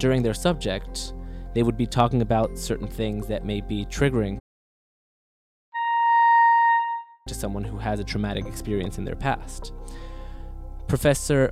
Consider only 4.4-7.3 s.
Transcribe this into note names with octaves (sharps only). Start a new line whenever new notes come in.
A#5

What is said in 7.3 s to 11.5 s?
to someone who has a traumatic experience in their past. Professor